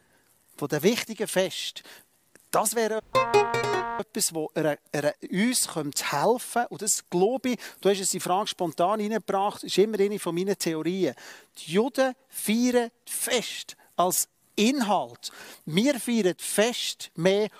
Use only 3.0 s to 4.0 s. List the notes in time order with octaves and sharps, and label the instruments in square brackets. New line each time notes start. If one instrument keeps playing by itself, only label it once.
[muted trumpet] A#3 [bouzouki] C5
[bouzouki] G#4
A#4
G#4
F#4